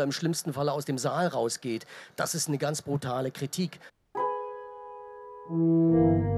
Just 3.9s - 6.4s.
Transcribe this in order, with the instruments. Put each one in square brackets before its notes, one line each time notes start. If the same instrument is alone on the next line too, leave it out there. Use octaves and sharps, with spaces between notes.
[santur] G#4 B4 G#5
[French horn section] E3
[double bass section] G1 A#3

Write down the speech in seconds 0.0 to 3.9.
im schlimmsten Falle aus dem Saal rausgeht, das ist eine ganz brutale Kritik.